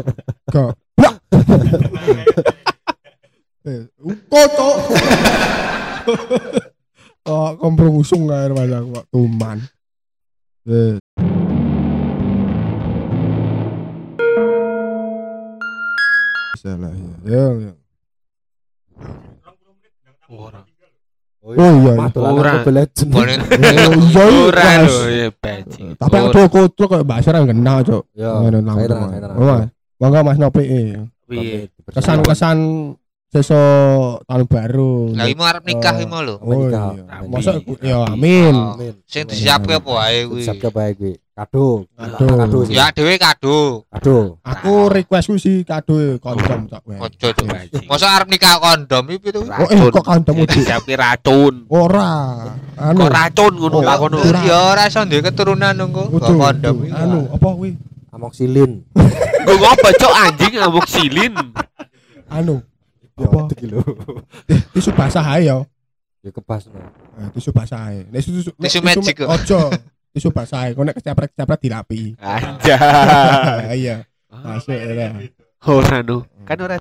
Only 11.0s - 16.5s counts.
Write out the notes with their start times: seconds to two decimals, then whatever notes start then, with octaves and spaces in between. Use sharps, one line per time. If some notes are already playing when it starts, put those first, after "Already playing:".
11.18 G2 C#3 F3 G3
11.49 D#2 D3 G3 A#3
12.19 B1 G2 B2 G3
12.48 E2 A2
12.80 A#1 D#2
13.11 A2 C3 E3
14.19 A#4
14.37 A3
15.61 F6
15.98 G#6
16.35 F6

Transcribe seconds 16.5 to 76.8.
salah ya. Ya, ya. Ora. Oh iya. Madolan Ora. Mobile Legends. Boleh. Eh, iya, Ora Mas. lho, ya bajing. Tapi aku kotlok kayak bahasa yang kena, Cok. Ya, Ngono. Oh, Mas. Monggo Mas Nopi. eh. Piye? Kesan-kesan seso tahun baru. Lah iki arep nikah iki mau lho. Oh iya. Masa aku- ya amin. Sing disiapke apa wae kuwi. Siap bae kuwi. Kado. Kado. Kado. Ya dhewe kado. Kado. Aku request ku sih kado kondom tak wae. Ojo to. Masa arep nikah kondom iki piye to? Oh eh kok kondom udah. Siapke racun. Ora. Anu. Kok racun ngono kono. ora. Ya ora iso duwe keturunan nunggu Udah, kondom iki. Anu apa kuwi? Amoxilin. Gue ngopo cok anjing amoxilin. Anu Ya, Apa? itu kilo. tisu basah ae ya. Ya kepas no. Eh, Tisu basah ae. Nek tisu Tisu magic kok. Ojo. Tisu basah ae. Kok nek kecepret-kecepret dirapi. Anjay. Iya. Masuk ya. Ora nu, kan ora